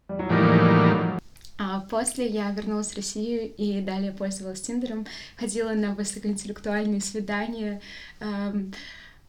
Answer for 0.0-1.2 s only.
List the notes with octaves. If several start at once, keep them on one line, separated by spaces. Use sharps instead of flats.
G3
F#3
A2 E3 F3 G3 A#3 D#4
F3
F#3
F#3